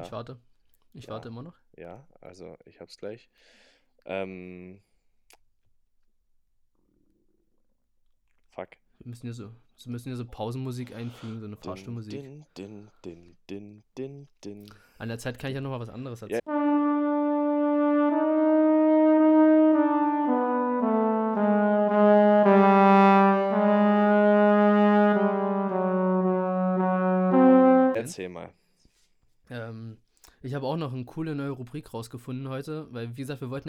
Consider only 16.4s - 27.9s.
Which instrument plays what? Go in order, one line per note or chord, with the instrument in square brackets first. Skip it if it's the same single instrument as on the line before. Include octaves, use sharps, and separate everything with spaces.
[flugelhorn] D4
D#4
D#4
D4
B3
A3
G#3
G#3
G3
G#3
G3
F#3
F#3
F#3
C4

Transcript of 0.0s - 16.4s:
Ich warte. Ich ja, warte immer noch. Ja, also ich hab's gleich. Ähm. Fuck. Wir müssen ja so, wir müssen ja so Pausenmusik einfügen, so eine Fahrstuhlmusik. Din, din, din, din, din, din. An der Zeit kann ich ja noch mal was anderes erzählen.